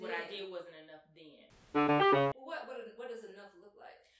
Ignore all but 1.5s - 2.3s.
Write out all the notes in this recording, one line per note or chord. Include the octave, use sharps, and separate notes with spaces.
D3
D3
G4
C#3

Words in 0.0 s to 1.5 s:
what I did wasn't enough then.